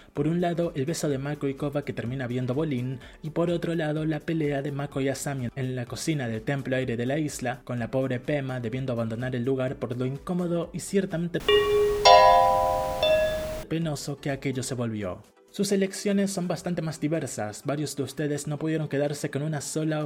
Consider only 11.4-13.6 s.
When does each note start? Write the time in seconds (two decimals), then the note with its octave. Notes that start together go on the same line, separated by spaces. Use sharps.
11.48 G#4
12.05 C5 D#5 F5 G5 B5
13.03 D#5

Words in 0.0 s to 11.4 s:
Por un lado, el beso de Mako y Kova que termina viendo Bolin, y por otro lado, la pelea de Mako y Asami en la cocina del templo aire de la isla, con la pobre Pema debiendo abandonar el lugar por lo incómodo y ciertamente